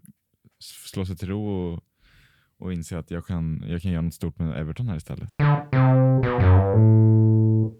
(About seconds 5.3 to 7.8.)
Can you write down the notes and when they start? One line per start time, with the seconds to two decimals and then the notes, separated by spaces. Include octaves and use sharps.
5.40 D3
5.73 C3
6.23 B2
6.40 F#2
6.56 G2
6.73 A2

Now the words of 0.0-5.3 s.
slå sig till ro och, och inse att jag kan, jag kan göra något stort med Everton här istället?